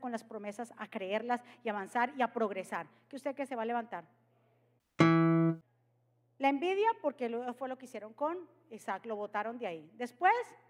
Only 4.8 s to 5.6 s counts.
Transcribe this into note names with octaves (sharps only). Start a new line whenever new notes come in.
E3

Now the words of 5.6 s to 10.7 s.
La envidia, porque fue lo que hicieron con Isaac, lo votaron de ahí. Después,